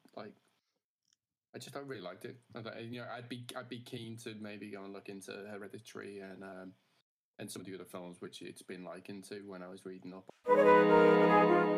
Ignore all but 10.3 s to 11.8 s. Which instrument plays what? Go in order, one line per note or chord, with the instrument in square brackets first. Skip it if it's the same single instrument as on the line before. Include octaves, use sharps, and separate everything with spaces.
[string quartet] F3 G#3 B3 D#4 [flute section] B4
[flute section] C#5
B4
A#4
A#4
G#4
F4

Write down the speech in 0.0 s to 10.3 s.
Like I just I really liked it. I you know, I'd be I'd be keen to maybe go and look into Hereditary and um, and some of the other films which it's been likened to when I was reading up